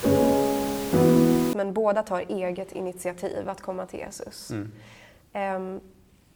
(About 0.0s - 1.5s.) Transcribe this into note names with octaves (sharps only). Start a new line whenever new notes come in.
C#3 G#3 C#4 G#4 B4
E3 B3 F#4 B4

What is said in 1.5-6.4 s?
men båda tar eget initiativ att komma till Jesus. Um,